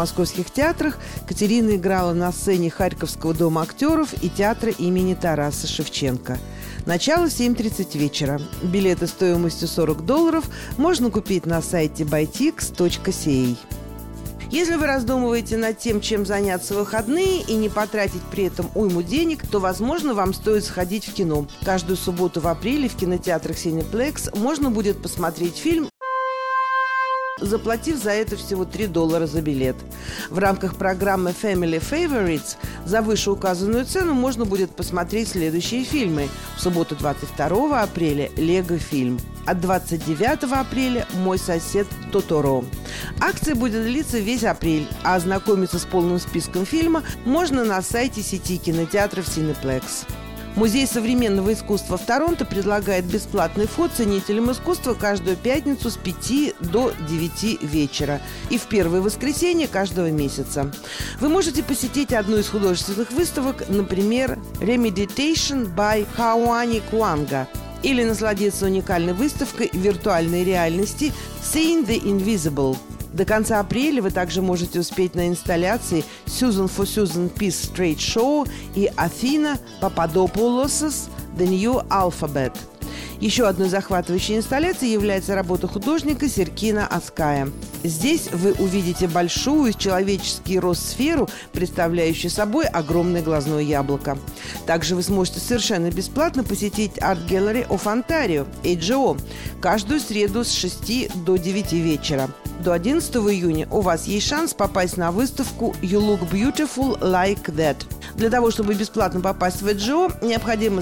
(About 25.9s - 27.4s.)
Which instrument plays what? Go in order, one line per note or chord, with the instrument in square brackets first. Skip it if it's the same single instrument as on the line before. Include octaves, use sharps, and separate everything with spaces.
[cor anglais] C5